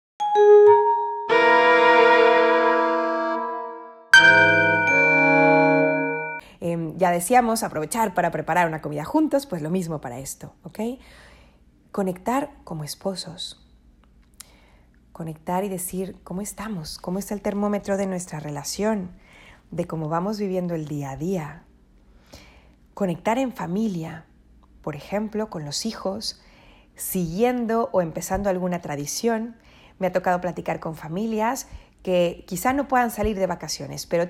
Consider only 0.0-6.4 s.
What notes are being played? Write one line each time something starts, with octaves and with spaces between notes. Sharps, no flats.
G#5
G#4
A#5
A#3 E4 A#4 B4 F5
G#2 E3 A#5 F#6 G6 D7
D#3 C#4 G#5 D7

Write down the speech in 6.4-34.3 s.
Em, ya decíamos, aprovechar para preparar una comida juntos, pues lo mismo para esto, ¿ok? Conectar como esposos. Conectar y decir cómo estamos, cómo está el termómetro de nuestra relación, de cómo vamos viviendo el día a día. Conectar en familia, por ejemplo, con los hijos, siguiendo o empezando alguna tradición. Me ha tocado platicar con familias que quizá no puedan salir de vacaciones, pero